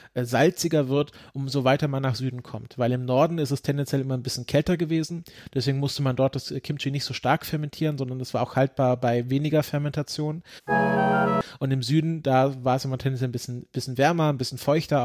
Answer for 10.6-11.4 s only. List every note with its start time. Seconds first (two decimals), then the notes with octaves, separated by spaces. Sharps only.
10.68 E2 C#3 F#3 A3 G#5
10.96 G5
11.12 F5
11.24 E5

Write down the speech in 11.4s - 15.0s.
Und im Süden, da war es immer tendenziell ein bisschen, bisschen wärmer, ein bisschen feuchter